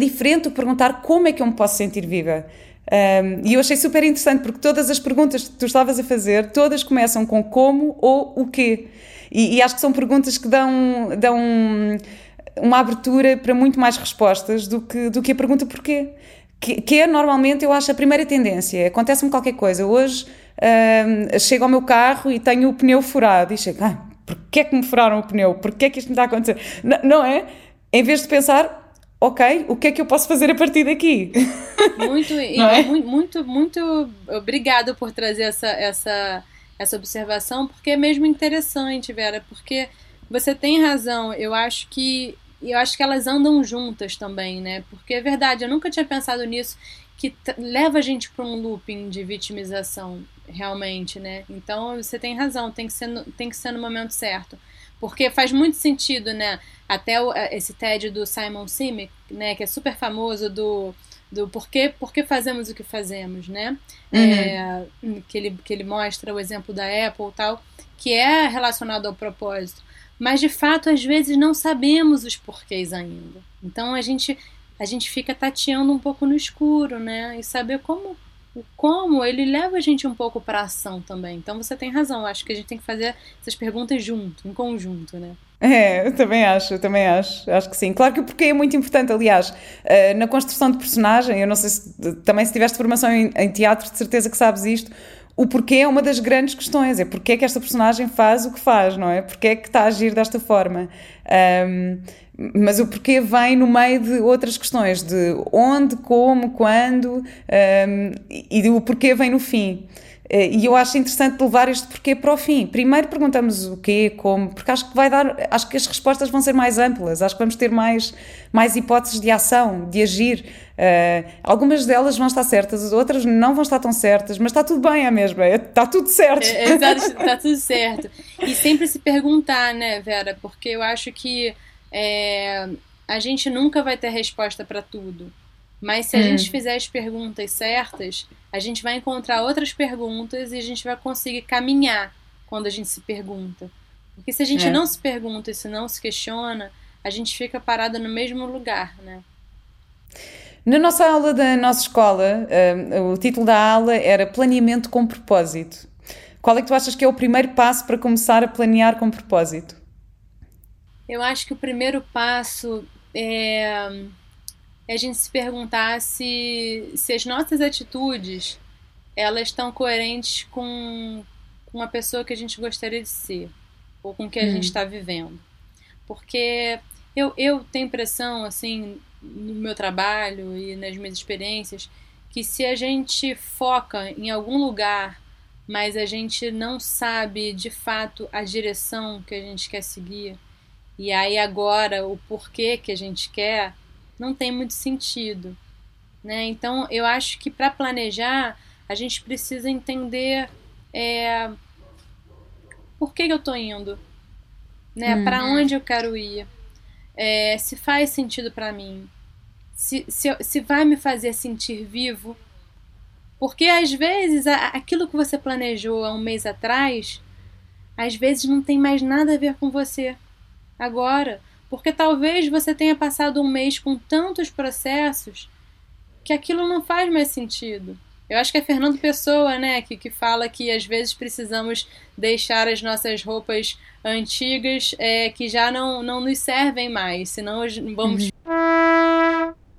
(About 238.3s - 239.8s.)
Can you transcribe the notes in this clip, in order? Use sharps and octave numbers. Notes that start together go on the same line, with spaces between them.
E4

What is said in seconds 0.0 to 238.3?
diferente do perguntar como é que eu me posso sentir viva. Um, e eu achei super interessante porque todas as perguntas que tu estavas a fazer, todas começam com como ou o quê. E, e acho que são perguntas que dão, dão uma abertura para muito mais respostas do que, do que a pergunta porquê. Que, que é normalmente, eu acho, a primeira tendência. Acontece-me qualquer coisa. Hoje chego ao meu carro e tenho o pneu furado. E chego, ah, porquê é que me furaram o pneu? Porquê é que isto me está a acontecer? Não, não é? Em vez de pensar, ok, o que é que eu posso fazer a partir daqui? Muito, é? muito, muito, muito obrigado por trazer essa, essa, essa observação, porque é mesmo interessante, Vera, porque você tem razão. Eu acho que eu acho que elas andam juntas também, né? Porque é verdade, eu nunca tinha pensado nisso. que leva a gente para um looping de vitimização, realmente, né? Então você tem razão, tem que ser no, tem que ser no momento certo. Porque faz muito sentido, né? Até o, esse TED do Simon Sinek, né, que é super famoso do do porquê, porquê fazemos o que fazemos, né? Uhum. É, que, ele, que ele mostra o exemplo da Apple e tal, que é relacionado ao propósito. Mas de fato, às vezes não sabemos os porquês ainda. Então a gente a gente fica tateando um pouco no escuro, né? E saber como o como ele leva a gente um pouco para ação também. Então você tem razão, acho que a gente tem que fazer essas perguntas junto, em conjunto, né? É, eu também acho, eu também acho, acho que sim. Claro que o porquê é muito importante, aliás, uh, na construção de personagem, eu não sei se também se tiveste formação em, em, teatro, de certeza que sabes isto, o porquê é uma das grandes questões, é porquê é que esta personagem faz o que faz, não é? Porquê é que está a agir desta forma. Um, mas o porquê vem no meio de outras questões, de onde, como, quando, um, e o porquê vem no fim. Eh, e eu acho interessante levar este porquê para o fim. Primeiro perguntamos o quê, como, porque acho que vai dar, acho que as respostas vão ser mais amplas, acho que vamos ter mais, mais hipóteses de ação, de agir. Uh, algumas delas vão estar certas, outras não vão estar tão certas, mas está tudo bem, é mesmo, é, está tudo certo. É, é, está tudo certo. E sempre se perguntar, né, Vera, porque eu acho que é, a gente nunca vai ter resposta para tudo. Mas se a hum. gente fizer as perguntas certas, a gente vai encontrar outras perguntas e a gente vai conseguir caminhar quando a gente se pergunta. Porque se a gente é. não se pergunta e se não se questiona, a gente fica parada no mesmo lugar, né? Na nossa aula da nossa escola, uh, o título da aula era Planeamento com Propósito. Qual é que tu achas que é o primeiro passo para começar a planear com propósito? Eu acho que o primeiro passo é é a gente se perguntar se, se as nossas atitudes elas estão coerentes com, com a pessoa que a gente gostaria de ser ou com o que a uhum. gente está vivendo. Porque eu, eu tenho impressão, assim, no meu trabalho e nas minhas experiências, que se a gente foca em algum lugar, mas a gente não sabe de fato a direção que a gente quer seguir, e aí agora o porquê que a gente quer, não tem muito sentido. Né? Então, eu acho que para planejar, a gente precisa entender é, por que, que eu estou indo, né? Uhum. para onde eu quero ir, é, se faz sentido para mim, se, se, se vai me fazer sentir vivo. Porque às vezes aquilo que você planejou há um mês atrás, às vezes não tem mais nada a ver com você agora. Porque talvez você tenha passado um mês com tantos processos que aquilo não faz mais sentido. Eu acho que é Fernando Pessoa, né, que, que fala que às vezes precisamos deixar as nossas roupas antigas é, que já não, não nos servem mais, senão vamos uhum.